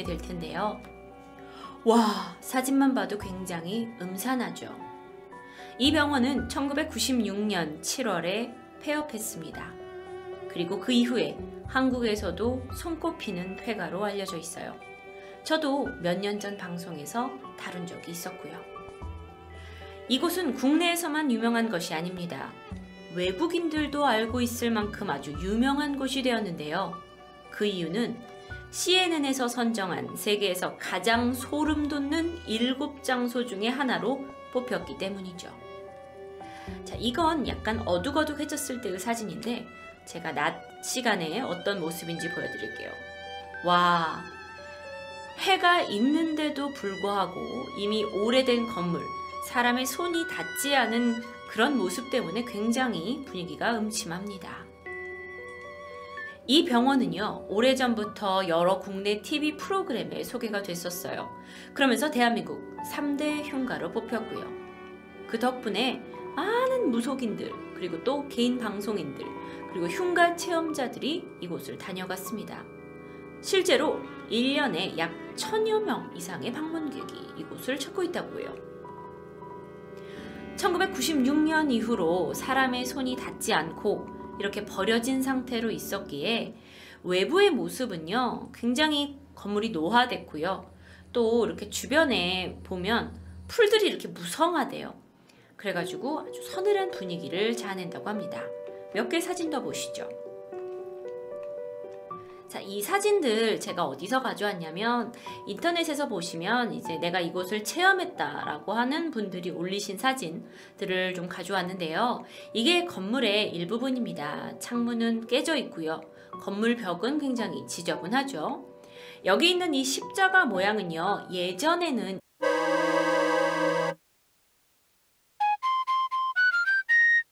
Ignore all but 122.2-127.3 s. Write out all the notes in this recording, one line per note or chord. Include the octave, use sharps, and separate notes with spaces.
E3 D#4 C5 C#5 B5
G#5
C6
C6
C6
F#6
F6
G6
A#6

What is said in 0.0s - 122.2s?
될 텐데요. 와, 사진만 봐도 굉장히 음산하죠. 이 병원은 1996년 7월에 폐업했습니다. 그리고 그 이후에 한국에서도 손꼽히는 폐가로 알려져 있어요. 저도 몇년전 방송에서 다룬 적이 있었고요. 이곳은 국내에서만 유명한 것이 아닙니다. 외국인들도 알고 있을 만큼 아주 유명한 곳이 되었는데요. 그 이유는 CNN에서 선정한 세계에서 가장 소름 돋는 7장소 중의 하나로 뽑혔기 때문이죠. 자, 이건 약간 어둑어둑해졌을 때의 사진인데 제가 낮 시간에 어떤 모습인지 보여드릴게요. 와, 해가 있는데도 불구하고 이미 오래된 건물, 사람의 손이 닿지 않은 그런 모습 때문에 굉장히 분위기가 음침합니다. 이 병원은요, 오래전부터 여러 국내 TV 프로그램에 소개가 됐었어요. 그러면서 대한민국 3대 흉가로 뽑혔고요. 그 덕분에 많은 무속인들, 그리고 또 개인 방송인들, 그리고 흉가 체험자들이 이곳을 다녀갔습니다. 실제로 1년에 약 천여 명 이상의 방문객이 이곳을 찾고 있다고 해요. 1996년 이후로 사람의 손이 닿지 않고 이렇게 버려진 상태로 있었기에 외부의 모습은요, 굉장히 건물이 노화됐고요. 또 이렇게 주변에 보면 풀들이 이렇게 무성하대요. 그래가지고 아주 서늘한 분위기를 자아낸다고 합니다. 몇개 사진 더 보시죠. 자, 이 사진들 제가 어디서 가져왔냐면 인터넷에서 보시면 이제 내가 이곳을 체험했다라고 하는 분들이 올리신 사진들을 좀 가져왔는데요. 이게 건물의 일부분입니다. 창문은 깨져 있고요. 건물 벽은 굉장히 지저분하죠. 여기 있는 이 십자가 모양은요, 예전에는